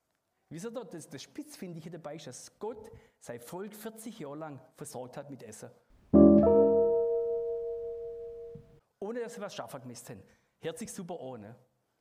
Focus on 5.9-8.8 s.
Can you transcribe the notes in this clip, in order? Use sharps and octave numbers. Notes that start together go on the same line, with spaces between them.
E2 G#3 C#4 E4 F#4 D5
A#4 E5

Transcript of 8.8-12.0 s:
ohne dass sie was schaffen. Hört sich super an, ne?